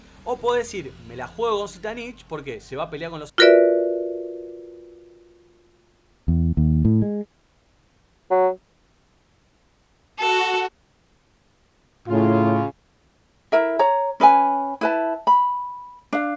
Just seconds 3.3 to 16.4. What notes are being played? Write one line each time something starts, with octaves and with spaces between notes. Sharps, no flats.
F4 F#4 A#4 B4 D5 E5
E2
D#2
A2
G#3
F#3
F#4 A4
A2 C#3 F4
E4 A#4 E5
C#5 A#5
C#4 B4 D#5 G#5
E4 B4 A5
B5
D4 F5